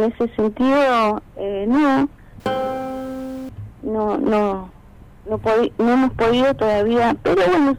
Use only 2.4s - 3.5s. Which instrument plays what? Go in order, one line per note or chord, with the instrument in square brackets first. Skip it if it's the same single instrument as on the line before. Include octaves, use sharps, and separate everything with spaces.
[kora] C4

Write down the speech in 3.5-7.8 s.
no, no, no, no hemos podido todavía, pero bueno